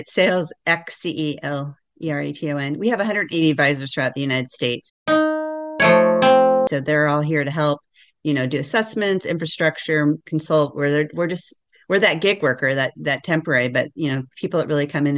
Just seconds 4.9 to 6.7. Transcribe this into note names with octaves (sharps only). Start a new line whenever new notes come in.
D#4
F3 A3 C#5
C4